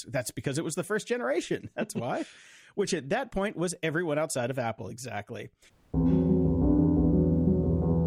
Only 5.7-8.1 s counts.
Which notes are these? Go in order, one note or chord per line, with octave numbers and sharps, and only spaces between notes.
E2 C4
F#3
F#3
E2
E2 D4
E2
E2
F#3
B2
F#3
E2
E2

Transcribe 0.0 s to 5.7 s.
That's because it was the first generation. That's why. which at that point was everyone outside of Apple, exactly.